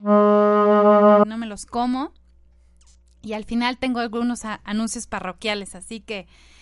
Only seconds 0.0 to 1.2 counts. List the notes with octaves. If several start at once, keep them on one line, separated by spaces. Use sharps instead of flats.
G#3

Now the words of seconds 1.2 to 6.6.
no me los como. Y al final tengo algunos anuncios parroquiales, así que